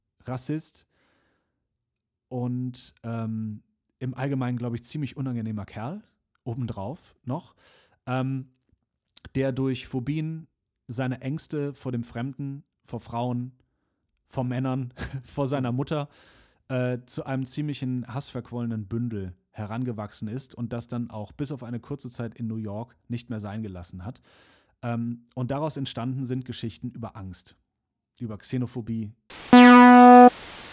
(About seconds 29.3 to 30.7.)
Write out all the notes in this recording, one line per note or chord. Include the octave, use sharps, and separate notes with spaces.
B3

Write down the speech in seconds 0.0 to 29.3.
Rassist und ähm, im Allgemeinen, glaube ich, ziemlich unangenehmer Kerl, obendrauf noch, ähm, der durch Phobien seine Ängste vor dem Fremden, vor Frauen, vor Männern, vor seiner Mutter äh, zu einem ziemlichen hassverquollenen Bündel herangewachsen ist und das dann auch bis auf eine kurze Zeit in New York nicht mehr sein gelassen hat. Ähm, und daraus entstanden sind Geschichten über Angst, über Xenophobie,